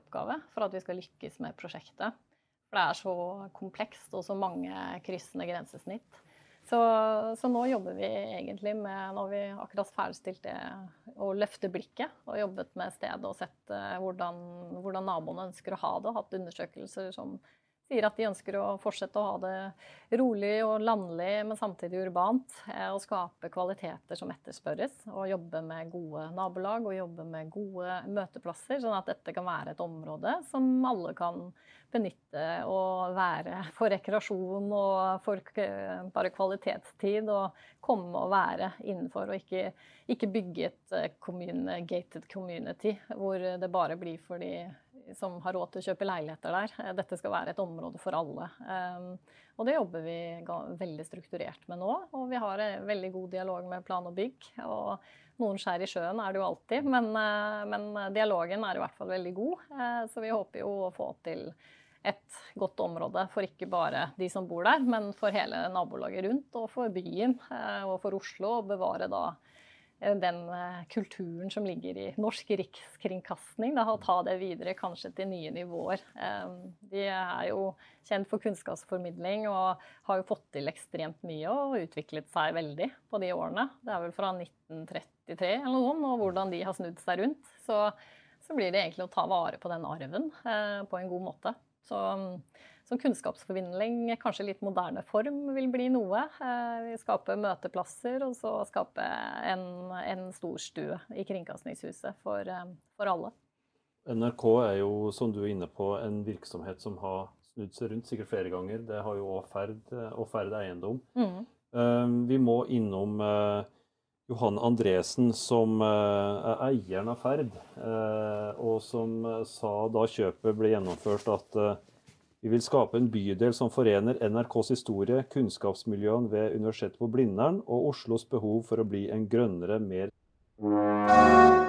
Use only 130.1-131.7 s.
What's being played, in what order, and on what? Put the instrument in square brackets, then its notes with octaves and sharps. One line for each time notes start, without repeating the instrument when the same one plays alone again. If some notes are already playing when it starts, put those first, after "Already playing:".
[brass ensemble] G#2
[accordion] D#2 F#4